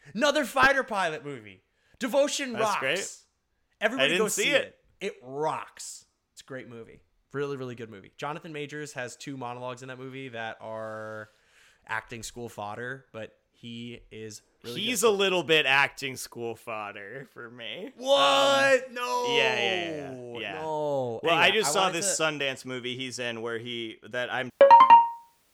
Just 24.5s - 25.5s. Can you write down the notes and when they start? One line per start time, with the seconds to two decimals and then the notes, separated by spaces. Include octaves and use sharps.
24.61 C#5
24.71 A#5
24.80 C6
24.90 A#5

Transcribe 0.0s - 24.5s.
Another fighter pilot movie. Devotion That's rocks. great. Everybody go didn't see see it. it. It rocks. It's a great movie. Really, really good movie. Jonathan Majors has two monologues in that movie that are acting school fodder, but he is really He's good. a little bit acting school fodder for me. what? no. Yeah, yeah, yeah, yeah. No. Well, I Anyway, just saw this to- Sundance movie he's in where he that I'm